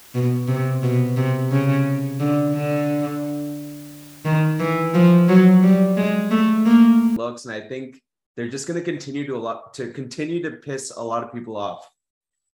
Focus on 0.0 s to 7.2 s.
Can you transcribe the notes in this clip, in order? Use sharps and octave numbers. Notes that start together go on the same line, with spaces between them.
B2
C3
B2
C3
C#3
D3
D3
D#3
E3
F3
F#3
G3
G#3
A3
A#3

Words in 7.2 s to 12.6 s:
looks. And I think they're just going to continue to a lot to continue to piss a lot of people off.